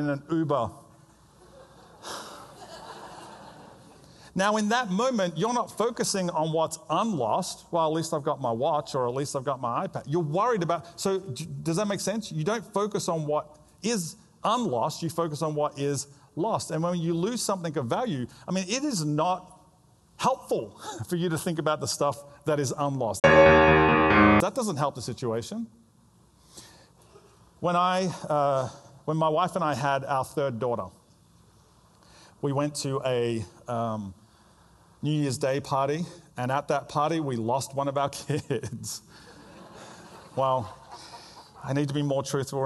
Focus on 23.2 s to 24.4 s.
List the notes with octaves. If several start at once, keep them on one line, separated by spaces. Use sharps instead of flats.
D#2 C#5
D#2
D#2
D#2
G#2